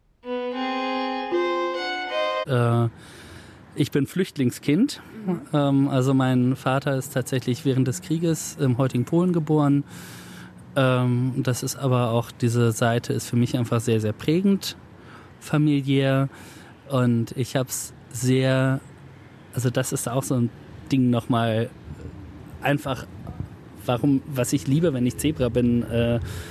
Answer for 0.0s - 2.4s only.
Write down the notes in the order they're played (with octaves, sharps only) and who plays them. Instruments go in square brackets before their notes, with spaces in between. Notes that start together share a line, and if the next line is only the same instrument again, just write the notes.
[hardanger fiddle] B3
C4 G#4
[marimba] F4 [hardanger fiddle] C5
[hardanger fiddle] D4 F#5
C5 D#5